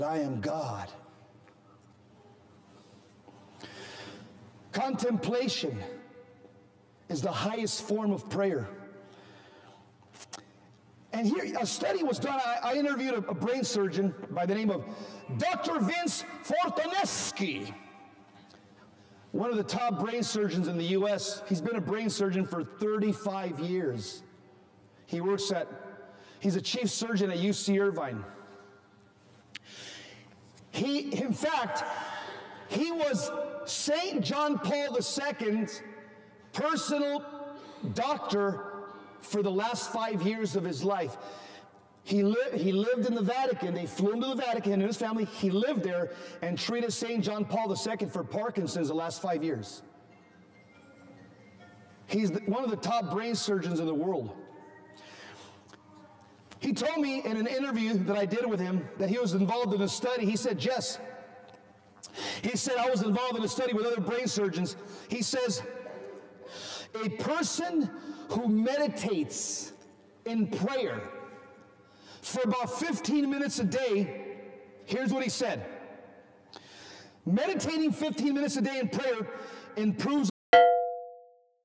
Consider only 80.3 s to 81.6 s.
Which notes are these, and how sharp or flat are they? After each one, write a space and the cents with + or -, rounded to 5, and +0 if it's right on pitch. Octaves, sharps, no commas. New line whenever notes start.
B4 +0 F5 +0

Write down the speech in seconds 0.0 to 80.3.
I am God. Contemplation is the highest form of prayer. And here, a study was done. I, I interviewed a, a, brain surgeon by the name of Dr. Vince Fortanasce, one of the top brain surgeons in the U.S. He's been a brain surgeon for 35 years. He works at, he's a chief surgeon at UC Irvine. He, in fact, he was St. John Paul II's personal doctor for the last five years of his life. He, li- he lived in the Vatican. They flew him to the Vatican and his family. He lived there and treated St. John Paul II for Parkinson's the last five years. He's the, one of the top brain surgeons in the world. He told me in an interview that I did with him that he was involved in a study. He said, Jess, he said, I was involved in a study with other brain surgeons. He says, a person who meditates in prayer for about 15 minutes a day, here's what he said. Meditating 15 minutes a day in prayer improves